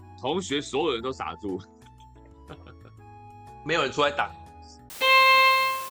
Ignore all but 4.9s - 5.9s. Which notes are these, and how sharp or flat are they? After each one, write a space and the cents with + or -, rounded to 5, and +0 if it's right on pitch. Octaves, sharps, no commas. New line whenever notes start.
C5 +15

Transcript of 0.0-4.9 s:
同学所有人都傻住，没有人出来挡，